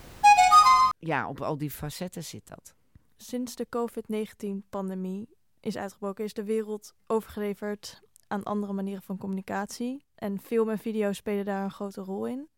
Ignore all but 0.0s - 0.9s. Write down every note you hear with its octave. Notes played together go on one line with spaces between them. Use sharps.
G#5
F#5
D#6
C6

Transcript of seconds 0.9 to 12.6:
Ja, op al die facetten zit dat. Sinds de COVID-19-pandemie is uitgebroken, is de wereld overgeleverd aan andere manieren van communicatie. En film en video spelen daar een grote rol in.